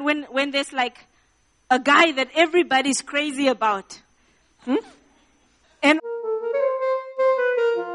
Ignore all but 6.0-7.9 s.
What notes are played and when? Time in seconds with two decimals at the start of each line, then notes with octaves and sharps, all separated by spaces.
6.03 A#4
6.22 A4
6.41 A#4
6.53 C#5
6.61 C5
6.80 C5
7.18 C5
7.38 B4
7.57 A#4
7.76 F4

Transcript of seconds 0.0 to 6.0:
when, when there's like a guy that everybody's crazy about. Hmm? And